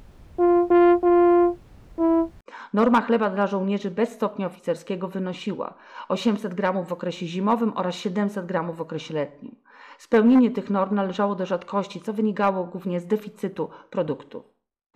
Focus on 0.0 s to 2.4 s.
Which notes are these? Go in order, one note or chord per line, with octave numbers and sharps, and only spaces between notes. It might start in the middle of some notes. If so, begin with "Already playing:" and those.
F4
F4
F4
E4